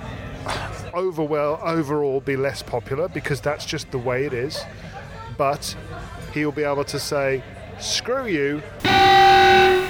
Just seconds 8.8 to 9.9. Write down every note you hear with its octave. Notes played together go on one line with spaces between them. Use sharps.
F#4 G5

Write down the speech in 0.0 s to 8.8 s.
overwell overall be less popular because that's just the way it is. But he'll be able to say, "Screw you!